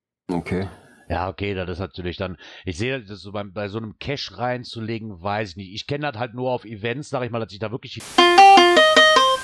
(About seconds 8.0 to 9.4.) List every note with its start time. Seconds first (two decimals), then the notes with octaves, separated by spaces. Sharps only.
8.18 F4
8.38 G4
8.57 F4
8.76 D#5
8.96 D#5
9.16 C5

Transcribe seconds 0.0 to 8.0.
Okay. Ja, okay, das ist natürlich dann, ich sehe das so beim, bei so einem Cash reinzulegen, weiß ich nicht. Ich kenne das halt nur auf Events, sag ich mal, dass sich da wirklich die